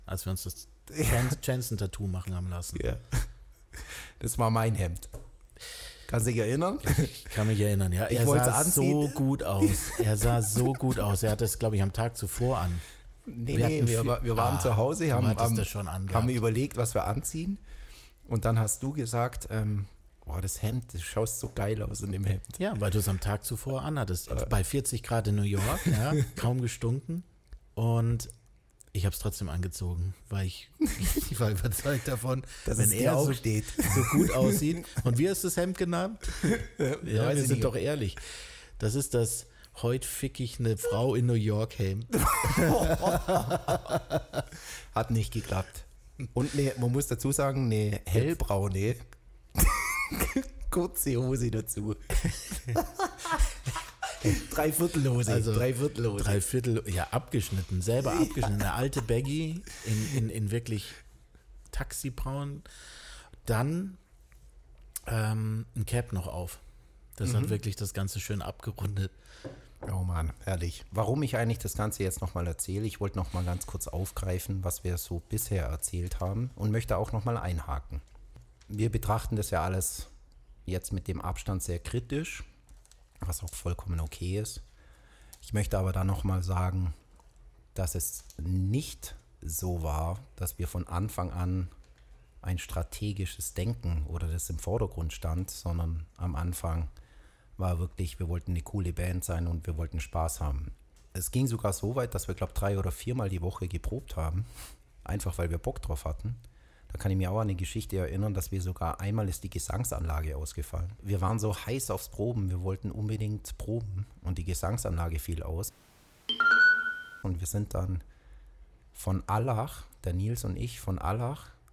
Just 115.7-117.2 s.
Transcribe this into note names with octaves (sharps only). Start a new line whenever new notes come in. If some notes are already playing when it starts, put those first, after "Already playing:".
G7
F6
F#6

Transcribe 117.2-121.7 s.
und wir sind dann von Allach, der Nils und ich, von Allach